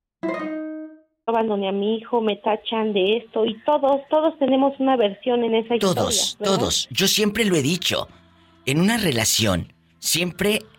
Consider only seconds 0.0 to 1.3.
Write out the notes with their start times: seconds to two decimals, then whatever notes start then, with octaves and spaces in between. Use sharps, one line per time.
0.23 E4
0.28 C5
0.34 D#5
0.39 D#4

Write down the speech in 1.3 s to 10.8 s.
abandoné a mi hijo, me tachan de esto y todos, todos tenemos una versión en esa historia. Todos, todos. Yo siempre lo he dicho. En una relación siempre